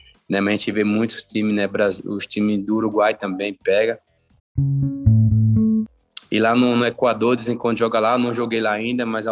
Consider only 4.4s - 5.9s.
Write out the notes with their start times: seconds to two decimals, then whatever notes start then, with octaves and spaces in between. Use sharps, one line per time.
4.58 C#3
4.82 C#4
5.06 A2
5.31 A2
5.56 A3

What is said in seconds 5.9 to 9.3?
E lá no, no, Equador, dizem quando joga lá, não joguei lá ainda, mas a